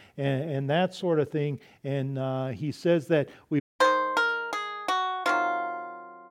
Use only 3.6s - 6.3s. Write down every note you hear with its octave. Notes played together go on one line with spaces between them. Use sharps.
D#3 G#3 C5
A#4
G#4
F#4
C3 D#3 F#3 F4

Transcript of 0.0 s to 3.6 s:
and, and that sort of thing. And uh, he says that we